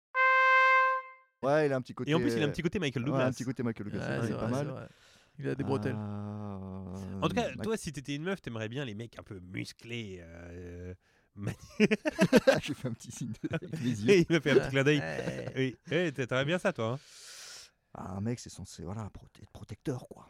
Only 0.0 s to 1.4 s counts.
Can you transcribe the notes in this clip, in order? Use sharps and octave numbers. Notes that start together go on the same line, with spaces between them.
C5